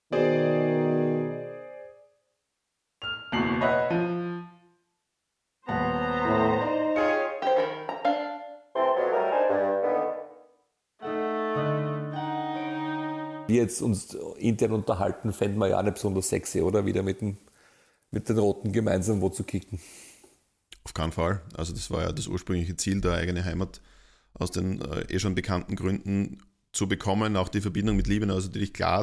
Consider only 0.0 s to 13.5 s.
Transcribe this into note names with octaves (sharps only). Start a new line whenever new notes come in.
B2 D#3 G#4 C5 D5
F6 F7
F#1 E2 B2 C7 F#7
B4 C#5 D#5 E5 F#5 B5
F3 D#7
D#1 B3 C5 F#5 A5 A#5
A2
D#4 D5
F4 G4 G#4 C#5 D#5 C#7
G4 C5
D#3 A#4 B5
A#5
D4 F5
C3 E3 A3 C4 A5 C6
F2 B2 F3 F#3
F#3 G3 A3 A#4
D4 D#4 C5 G#5
G2
A#2 D3 D#3 B3
A3 D#4 A4 F#5
D3 D#5 F#6
D#4 F#5 G5
C#5 B5 D7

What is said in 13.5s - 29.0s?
wir jetzt uns intern unterhalten, fänden wir ja auch nicht besonders sexy, oder? Wieder mit, dem, mit den Roten gemeinsam wo zu kicken. Auf keinen Fall. Also das war ja das ursprüngliche Ziel, der eigene Heimat aus den äh, eh schon bekannten Gründen zu bekommen. Auch die Verbindung mit Liebenau ist natürlich klar.